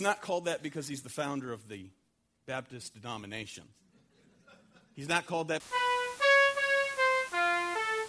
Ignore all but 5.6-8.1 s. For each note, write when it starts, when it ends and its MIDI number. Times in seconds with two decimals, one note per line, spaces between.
5.73 6.11 71
6.21 6.50 73
6.57 6.88 73
6.98 7.23 72
7.33 7.72 65
7.76 8.01 69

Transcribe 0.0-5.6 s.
not called that because he's the founder of the Baptist denomination. He's not called that